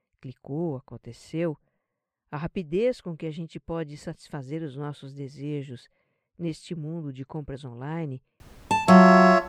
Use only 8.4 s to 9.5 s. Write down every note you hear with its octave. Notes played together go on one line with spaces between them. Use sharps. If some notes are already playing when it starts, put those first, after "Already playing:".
A5
F#3 F4 C#5 E5